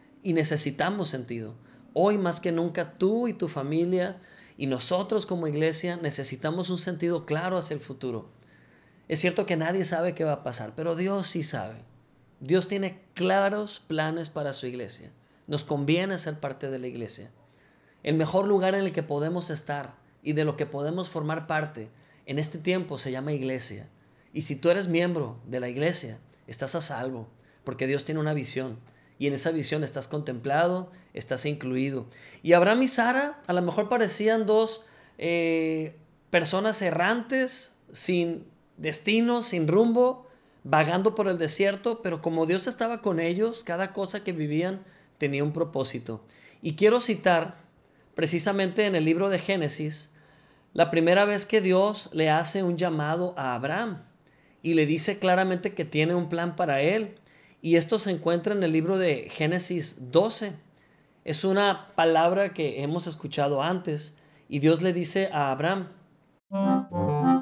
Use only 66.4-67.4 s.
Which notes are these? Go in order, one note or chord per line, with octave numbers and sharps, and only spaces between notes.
G3
F3 C4
G2 F3
D3
F3 C4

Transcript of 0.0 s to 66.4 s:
y necesitamos sentido. Hoy más que nunca tú y tu familia y nosotros como iglesia necesitamos un sentido claro hacia el futuro. Es cierto que nadie sabe qué va a pasar, pero Dios sí sabe. Dios tiene claros planes para su iglesia. Nos conviene ser parte de la iglesia. El mejor lugar en el que podemos estar y de lo que podemos formar parte en este tiempo se llama iglesia. Y si tú eres miembro de la iglesia, estás a salvo, porque Dios tiene una visión. Y en esa visión estás contemplado, estás incluido. Y Abraham y Sara a lo mejor parecían dos eh, personas errantes, sin destino, sin rumbo, vagando por el desierto, pero como Dios estaba con ellos, cada cosa que vivían tenía un propósito. Y quiero citar precisamente en el libro de Génesis, la primera vez que Dios le hace un llamado a Abraham y le dice claramente que tiene un plan para él. Y esto se encuentra en el libro de Génesis 12. Es una palabra que hemos escuchado antes. Y Dios le dice a Abraham